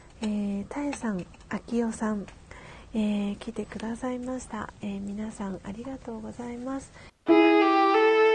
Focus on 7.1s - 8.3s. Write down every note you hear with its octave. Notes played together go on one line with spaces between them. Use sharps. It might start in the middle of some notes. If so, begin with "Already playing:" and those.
E4 G#4
G4
A4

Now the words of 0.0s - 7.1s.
えー、タエさん、アキオさん、えー、来てくださいました、えー、皆さんありがとうございます、